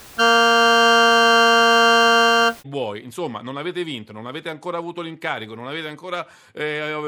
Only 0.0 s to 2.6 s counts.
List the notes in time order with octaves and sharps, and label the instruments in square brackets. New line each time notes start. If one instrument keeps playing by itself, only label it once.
[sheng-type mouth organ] A#3 F6 G6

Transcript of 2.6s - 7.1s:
buoi. Insomma, non avete vinto, non avete ancora avuto l'incarico, non avete ancora eh,